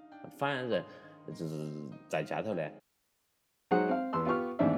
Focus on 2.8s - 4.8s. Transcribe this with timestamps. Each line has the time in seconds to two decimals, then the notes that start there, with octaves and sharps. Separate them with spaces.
3.71 F#3 G#3 D#4 G#4 C5 F#5
3.89 C4 F5
4.13 E2 B3 C6 E6
4.25 B3 F4 G4 C#6 F6
4.59 A1 D#2 G#2 C4 D4 E5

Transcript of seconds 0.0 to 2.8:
反而就是在家头呢，